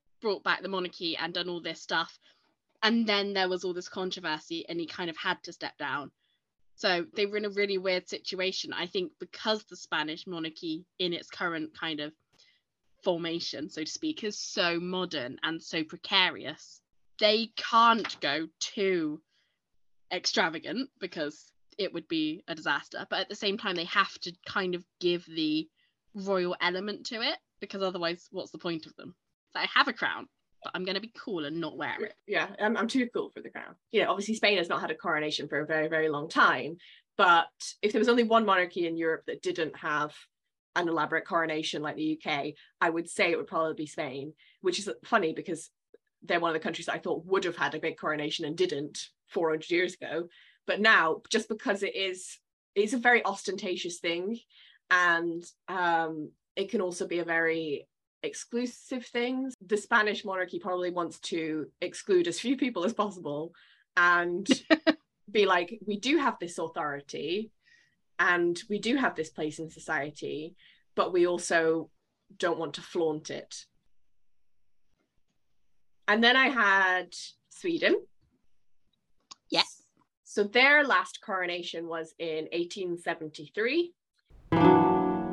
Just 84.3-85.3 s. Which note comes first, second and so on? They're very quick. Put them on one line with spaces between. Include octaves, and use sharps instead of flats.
E3 A#3 D4 F#3